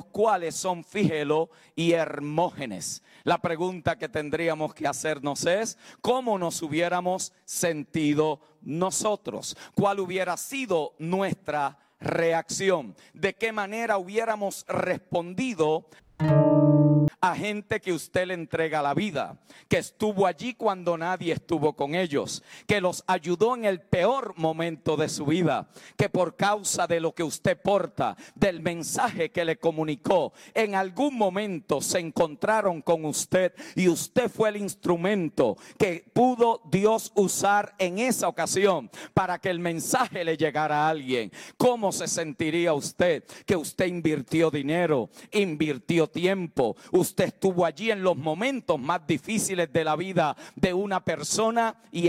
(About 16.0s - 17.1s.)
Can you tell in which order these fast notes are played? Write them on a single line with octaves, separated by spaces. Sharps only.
D#3 D#4 D3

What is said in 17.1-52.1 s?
a gente que usted le entrega la vida, que estuvo allí cuando nadie estuvo con ellos, que los ayudó en el peor momento de su vida, que por causa de lo que usted porta, del mensaje que le comunicó, en algún momento se encontraron con usted y usted fue el instrumento que pudo Dios usar en esa ocasión para que el mensaje le llegara a alguien. ¿Cómo se sentiría usted? Que usted invirtió dinero, invirtió tiempo, usted estuvo allí en los momentos más difíciles de la vida de una persona y